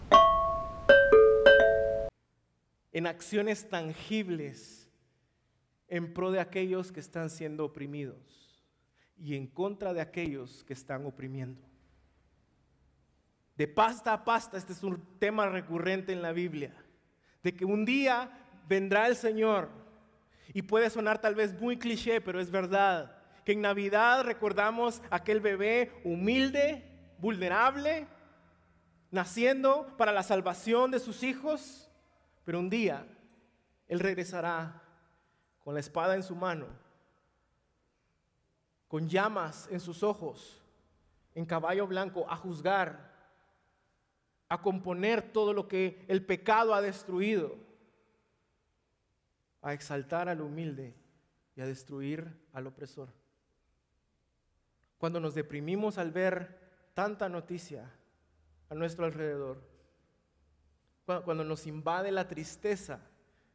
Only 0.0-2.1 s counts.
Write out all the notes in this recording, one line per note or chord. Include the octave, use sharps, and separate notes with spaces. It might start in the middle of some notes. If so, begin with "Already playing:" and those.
E5 F5 C#6
C#5
A4
C#5
E5